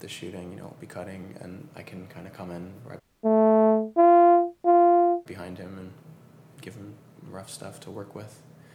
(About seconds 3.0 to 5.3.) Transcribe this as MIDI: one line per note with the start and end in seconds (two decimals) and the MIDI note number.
3.24 3.86 57
3.97 4.46 65
4.66 5.15 65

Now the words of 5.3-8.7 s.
behind him and give him rough stuff to work with.